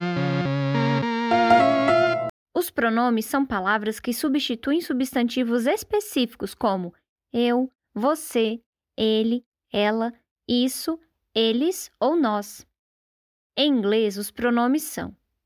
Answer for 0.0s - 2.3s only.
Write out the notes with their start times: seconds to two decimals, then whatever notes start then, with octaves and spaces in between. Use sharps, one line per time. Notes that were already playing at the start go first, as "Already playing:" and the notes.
Already playing: F3
0.16 C#3
0.45 C#3
0.74 A#3
1.03 A#3
1.31 F4 F5
1.50 F5
1.60 C#4 E5
1.88 F4 E5